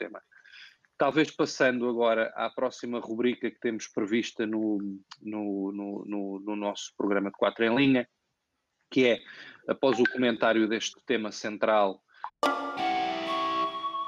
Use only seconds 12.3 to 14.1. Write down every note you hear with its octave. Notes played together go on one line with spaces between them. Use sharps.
C#4 F4 D5
E4 G4 F#5
C#6